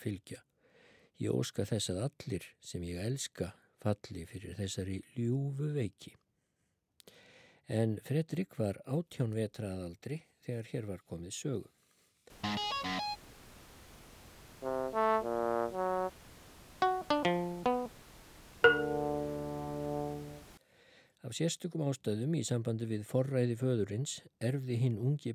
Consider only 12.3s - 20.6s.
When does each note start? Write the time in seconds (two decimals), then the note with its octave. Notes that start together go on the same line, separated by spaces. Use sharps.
12.44 G#2
12.57 G#4
12.72 C#5
12.84 F#2
12.99 G#5
14.63 C3
14.93 A3
15.24 A#2
15.72 F#3
16.82 F#4
17.10 D4
17.25 F3
17.66 B3
18.64 D2 D3 A#4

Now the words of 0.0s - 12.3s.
fylgja. Ég óska þess að allir sem ég elska falli fyrir þessari ljúfu veiki. En Fredrik var átjón vetraðaldri þegar hér var komið sögu.